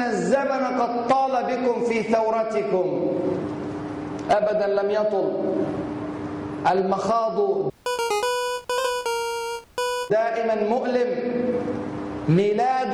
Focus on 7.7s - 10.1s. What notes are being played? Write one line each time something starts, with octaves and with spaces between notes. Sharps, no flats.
B4
A#4
G#4
B4
B4
C5
B4
A#4
B4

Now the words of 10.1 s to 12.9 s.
دائما مؤلم. ميلاد